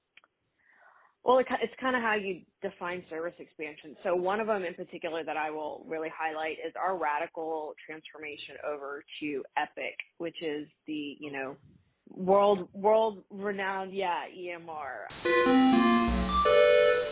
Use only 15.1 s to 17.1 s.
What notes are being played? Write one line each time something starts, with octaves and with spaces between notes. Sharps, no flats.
F4 B4 B6
C4
A#3 F4
B1
D6
A4 B4 D5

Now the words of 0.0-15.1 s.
Well, it, it's kind of how you define service expansion. So one of them in particular that I will really highlight is our radical transformation over to Epic, which is the, you know, world world renowned yeah EMR.